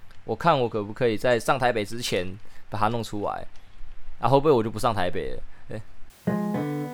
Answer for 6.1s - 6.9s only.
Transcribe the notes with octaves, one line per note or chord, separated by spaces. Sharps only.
F3 G#3
D3 B3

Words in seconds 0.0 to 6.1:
我看我可不可以在上台北之前把它弄出来，啊，后不会我就不上台北了？对，